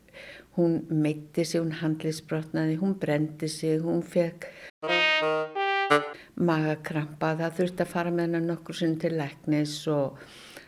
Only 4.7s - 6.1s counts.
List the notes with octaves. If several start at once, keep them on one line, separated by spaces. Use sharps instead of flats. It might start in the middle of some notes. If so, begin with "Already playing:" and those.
D#3
F3 D#4
D#3
G4
D3